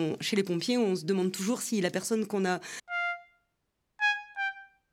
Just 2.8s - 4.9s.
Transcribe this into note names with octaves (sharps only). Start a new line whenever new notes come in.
F5
G#5
G5